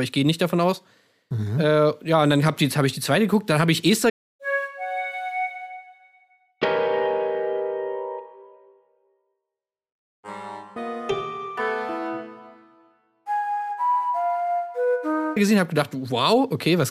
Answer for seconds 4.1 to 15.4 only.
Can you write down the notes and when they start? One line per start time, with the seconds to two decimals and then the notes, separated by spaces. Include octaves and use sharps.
4.41 C#5
4.77 F#5
6.63 G4 A#4 B4 C#5 D#5 G#5
10.25 G#2 G3
10.76 A#3 B3 F4 D#5
11.09 G4 D6
11.57 A3 B3
11.89 E4
13.27 G#5
13.79 B5
14.14 F5
14.75 B4
15.03 D#4